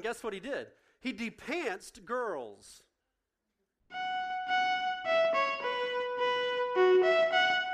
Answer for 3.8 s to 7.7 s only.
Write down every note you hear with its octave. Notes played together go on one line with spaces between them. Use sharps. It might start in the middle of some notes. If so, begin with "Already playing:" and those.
F#5
F#5
E5
C#5
B4
B4
F#4
E5
F#5